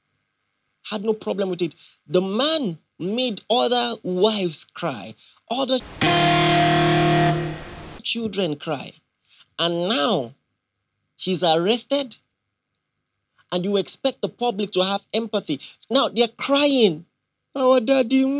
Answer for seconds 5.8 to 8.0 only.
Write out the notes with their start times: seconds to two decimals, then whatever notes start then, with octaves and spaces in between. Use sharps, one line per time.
6.03 D#3 F4